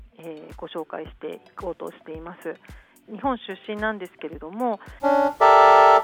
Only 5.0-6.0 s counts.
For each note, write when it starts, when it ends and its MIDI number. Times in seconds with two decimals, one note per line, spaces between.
5.03 5.27 61
5.03 5.27 62
5.41 5.97 67
5.41 5.97 69
5.41 5.97 70
5.41 5.97 74
5.41 5.97 76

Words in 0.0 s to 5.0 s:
えーご紹介していこうとしています。日本出身なんですけれども、